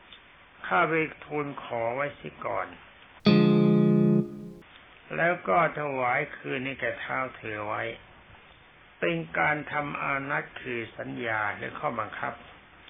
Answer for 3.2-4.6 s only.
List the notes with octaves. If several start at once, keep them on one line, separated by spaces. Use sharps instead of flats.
D3 F3 G#3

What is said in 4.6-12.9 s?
แล้วก็ถวายคืนนี้แก่เท้าเธอไว้เป็นการทำอานัตคือสัญญาหรือข้อบังคับ